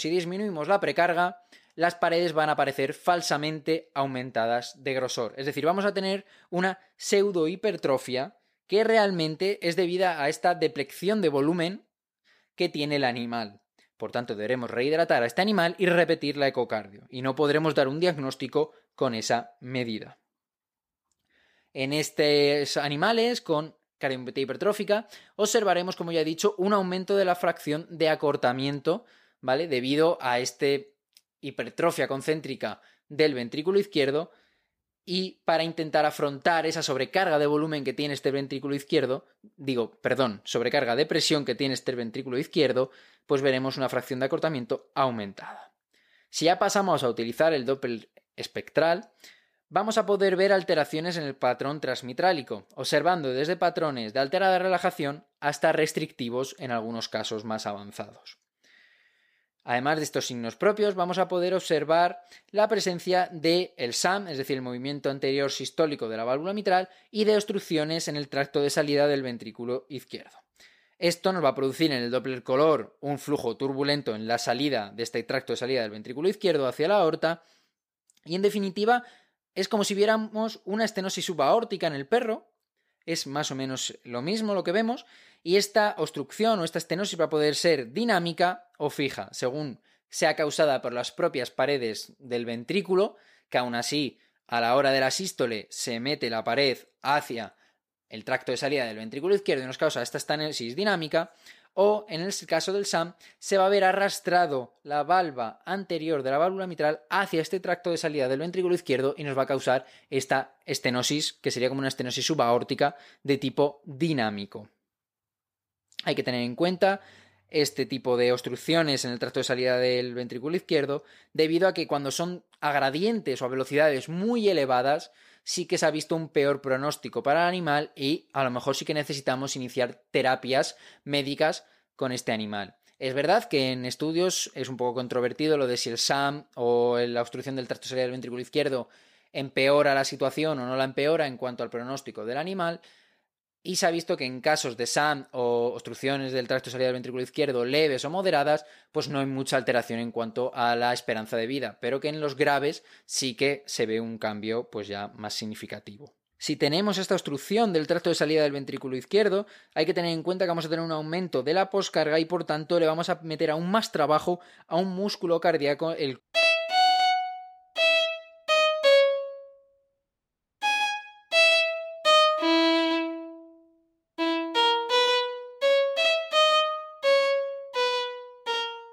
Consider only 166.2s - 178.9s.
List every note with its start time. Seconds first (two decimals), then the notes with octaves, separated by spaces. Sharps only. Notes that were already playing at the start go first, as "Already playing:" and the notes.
166.35 E5
166.71 F#5
167.77 E5
168.49 D#5
168.84 C#5
170.63 G#5
171.33 E5
172.06 D#5
172.40 E4
174.19 E4
174.55 A#4
174.90 B4
175.62 C#5
175.97 E5
176.33 D#5
177.04 C#5
177.75 B4
178.46 A#4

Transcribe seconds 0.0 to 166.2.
si disminuimos la precarga, las paredes van a aparecer falsamente aumentadas de grosor. Es decir, vamos a tener una pseudohipertrofia que realmente es debida a esta deplección de volumen que tiene el animal. Por tanto, deberemos rehidratar a este animal y repetir la ecocardio, y no podremos dar un diagnóstico con esa medida. En estos animales con hipertrófica, observaremos, como ya he dicho, un aumento de la fracción de acortamiento, ¿vale? Debido a esta hipertrofia concéntrica del ventrículo izquierdo y para intentar afrontar esa sobrecarga de volumen que tiene este ventrículo izquierdo, digo, perdón, sobrecarga de presión que tiene este ventrículo izquierdo, pues veremos una fracción de acortamiento aumentada. Si ya pasamos a utilizar el Doppler espectral, vamos a poder ver alteraciones en el patrón transmitrálico, observando desde patrones de alterada relajación hasta restrictivos en algunos casos más avanzados. Además de estos signos propios, vamos a poder observar la presencia de el SAM, es decir, el movimiento anterior sistólico de la válvula mitral, y de obstrucciones en el tracto de salida del ventrículo izquierdo. Esto nos va a producir en el Doppler color un flujo turbulento en la salida de este tracto de salida del ventrículo izquierdo hacia la aorta, y en definitiva es como si viéramos una estenosis subaórtica en el perro, es más o menos lo mismo lo que vemos, y esta obstrucción o esta estenosis va a poder ser dinámica o fija, según sea causada por las propias paredes del ventrículo, que aún así a la hora de la sístole se mete la pared hacia el tracto de salida del ventrículo izquierdo y nos causa esta estenosis dinámica, o en el caso del SAM se va a ver arrastrado la valva anterior de la válvula mitral hacia este tracto de salida del ventrículo izquierdo y nos va a causar esta estenosis que sería como una estenosis subaórtica de tipo dinámico. Hay que tener en cuenta este tipo de obstrucciones en el tracto de salida del ventrículo izquierdo debido a que cuando son a gradientes o a velocidades muy elevadas sí que se ha visto un peor pronóstico para el animal y a lo mejor sí que necesitamos iniciar terapias médicas con este animal. Es verdad que en estudios es un poco controvertido lo de si el SAM o la obstrucción del tracto del ventrículo izquierdo empeora la situación o no la empeora en cuanto al pronóstico del animal, y se ha visto que en casos de SAM o obstrucciones del tracto salida del ventrículo izquierdo leves o moderadas, pues no hay mucha alteración en cuanto a la esperanza de vida, pero que en los graves sí que se ve un cambio pues ya más significativo. Si tenemos esta obstrucción del tracto de salida del ventrículo izquierdo, hay que tener en cuenta que vamos a tener un aumento de la poscarga y por tanto le vamos a meter aún más trabajo a un músculo cardíaco el